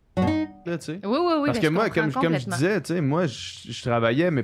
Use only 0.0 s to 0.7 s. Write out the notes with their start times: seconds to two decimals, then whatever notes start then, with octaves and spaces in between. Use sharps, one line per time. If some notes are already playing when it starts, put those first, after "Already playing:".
0.17 F#3
0.22 B2
0.27 D#4